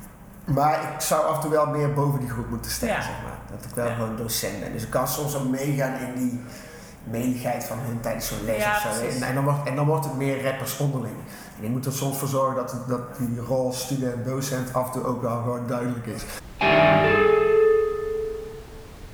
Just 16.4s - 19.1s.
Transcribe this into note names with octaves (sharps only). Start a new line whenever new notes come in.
G2 D#3 G4 D5 E5 G#5
G#4 A4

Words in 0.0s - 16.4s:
maar ik zou af en toe wel meer boven die groep moeten staan, zeg maar. Dat ik wel gewoon docent ben. Dus ik kan soms ook meegaan in die meligheid van hun tijdens zo'n les ja, of zo. En, en, dan wordt, en dan wordt het meer rappers onderling. En ik moet er soms voor zorgen dat, dat die rol student-docent af en toe ook wel gewoon duidelijk is.